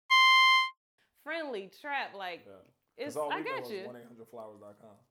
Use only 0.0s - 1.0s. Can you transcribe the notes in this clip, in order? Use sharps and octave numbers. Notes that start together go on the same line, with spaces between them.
C6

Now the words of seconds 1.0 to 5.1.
friendly trap like Yeah. it's all i got you. 1-800-flowers.com.